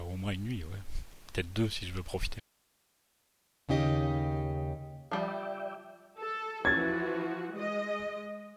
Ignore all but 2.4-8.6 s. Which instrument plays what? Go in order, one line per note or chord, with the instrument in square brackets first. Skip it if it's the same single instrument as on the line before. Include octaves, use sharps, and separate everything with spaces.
[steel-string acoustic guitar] D#2 C#3 D#4 G4 D#5
[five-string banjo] F3 G3 [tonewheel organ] D5 E5 G5
[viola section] A4
[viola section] E3 F3 F#4 [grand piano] G#6 A6
[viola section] G#3 D#5